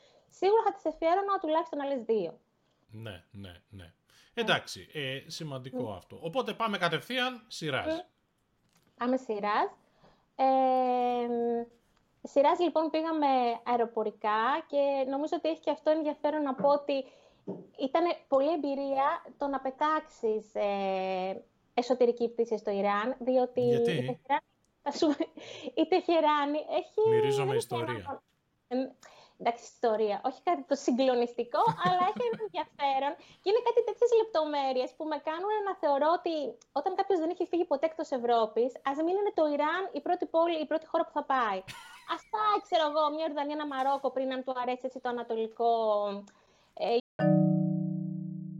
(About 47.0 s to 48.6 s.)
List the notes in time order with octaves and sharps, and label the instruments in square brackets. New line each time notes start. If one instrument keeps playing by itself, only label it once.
[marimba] D#3 F#3 D#4 D5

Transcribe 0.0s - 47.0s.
σίγουρα θα τις εφιέρωνα τουλάχιστον άλλες δύο. Ναι, ναι, ναι. Εντάξει, ε, σημαντικό αυτό. Οπότε πάμε κατευθείαν σειράς. Πάμε σειράς. Ε, Σειράς λοιπόν πήγαμε αεροπορικά και νομίζω ότι έχει και αυτό ενδιαφέρον να πω ότι ήταν πολλή εμπειρία το να πετάξεις ε, εσωτερική πτήση στο Ιράν, διότι Γιατί; η Τεχεράνη, η Τεχεράνη έχει... Μυρίζομαι ιστορία. Εντάξει, ιστορία. Όχι κάτι το συγκλονιστικό, αλλά έχει ένα ενδιαφέρον. Και είναι κάτι τέτοιες λεπτομέρειες που με κάνουν να θεωρώ ότι όταν κάποιος δεν έχει φύγει ποτέ εκτός Ευρώπης, ας μην είναι το Ιράν η πρώτη πόλη, η πρώτη χώρα που θα πάει. Α πάει, ξέρω εγώ, μια Ορδανία, ένα Μαρόκο πριν αν του αρέσει έτσι το ανατολικό. Ε,